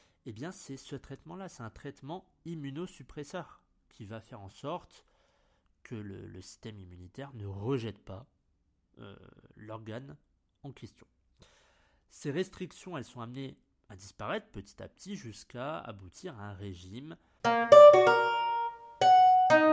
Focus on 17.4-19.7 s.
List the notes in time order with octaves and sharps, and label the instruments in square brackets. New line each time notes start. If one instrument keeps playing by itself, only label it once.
[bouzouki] A#3
D5
F#4
A#4
F#5
D#4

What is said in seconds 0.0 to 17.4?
Eh bien, c'est ce traitement-là, c'est un traitement immunosuppresseur qui va faire en sorte que le, système immunitaire ne rejette pas euh, l'organe en question. Ces restrictions, elles sont amenées à disparaître petit à petit jusqu'à aboutir à un régime